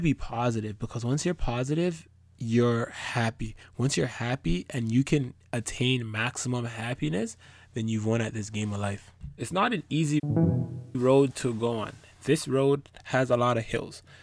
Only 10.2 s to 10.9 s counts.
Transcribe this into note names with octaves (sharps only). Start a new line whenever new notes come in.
D3
A2
E3
F#2
B2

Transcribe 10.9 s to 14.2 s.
road to go on. This road has a lot of hills.